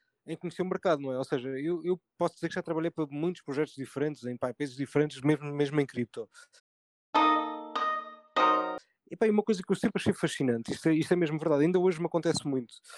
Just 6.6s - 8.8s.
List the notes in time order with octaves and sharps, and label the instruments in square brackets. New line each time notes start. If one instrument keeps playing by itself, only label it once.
[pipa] A#3 D#4 A4 [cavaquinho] D#5
[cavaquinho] D#5
[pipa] F#3 C4 D#4 A#4 [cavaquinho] D#5